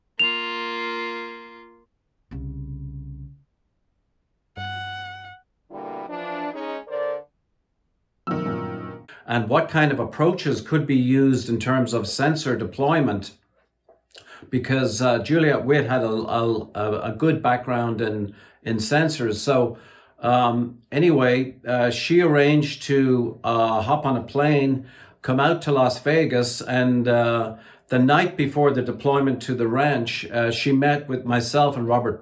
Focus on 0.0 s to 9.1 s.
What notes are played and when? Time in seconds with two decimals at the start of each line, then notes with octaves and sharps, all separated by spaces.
0.19 A#3 F4 F7
2.31 C2 C#3
4.57 G2 F#5
5.71 B2 D3 G3 A#3 E4
6.08 E3 F3 D4
6.53 G#3 C#4 D#4
6.88 D3 A#4 C5 D5
8.27 F#1 B1 F2 D#3 E6
8.45 G1 F#2 A#2